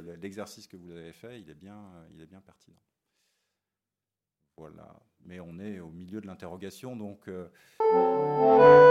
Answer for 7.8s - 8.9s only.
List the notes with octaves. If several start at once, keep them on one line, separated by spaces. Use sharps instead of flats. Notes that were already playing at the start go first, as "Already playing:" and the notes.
Already playing: A4
F#3 C4
D3
A3 C4
A4
D3 B4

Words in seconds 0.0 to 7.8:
l'exercice que vous avez fait, il est bien, il est bien pertinent. Voilà. Mais on est au milieu de l'interrogation, donc euh,